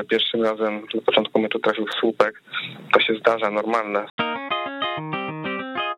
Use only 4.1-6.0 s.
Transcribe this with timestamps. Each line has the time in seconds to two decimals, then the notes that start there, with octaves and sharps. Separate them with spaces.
4.19 A#3 D#4 A#4
4.35 C#4
4.51 F4 G#4 D#5
4.66 C#4
4.82 F4 G#4 D#5
4.97 D#3
5.13 G3 C4 G4
5.28 D#3
5.44 G3 C4 G4
5.59 C4
5.75 F4 G#4 D#5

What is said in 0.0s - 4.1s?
pierwszym razem na początku meczu trafił w słupek, to się zdarza, normalna